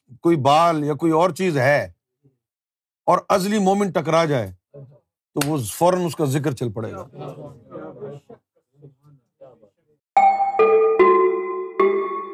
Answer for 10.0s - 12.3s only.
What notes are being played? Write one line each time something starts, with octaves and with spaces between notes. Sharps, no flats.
G5
A4
F#4
G4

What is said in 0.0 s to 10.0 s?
کوئی بال یا کوئی اور چیز ہے اور ازلی مومنٹ ٹکرا جائے تو وہ فوراً اس کا ذکر چل پڑے گا۔